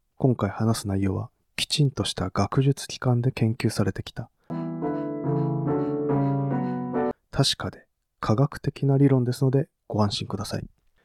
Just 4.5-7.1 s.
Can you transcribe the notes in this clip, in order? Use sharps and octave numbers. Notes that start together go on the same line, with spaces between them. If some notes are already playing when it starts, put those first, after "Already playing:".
Already playing: E3 G3 B3 E4
D3 A3 E4 B4 E5
C#3 E3 A3
D3 A3 C#4 F#4 A4
C#3 G3 C#4 G4
F#3 B3 F#4
B3 F#4 A4 D5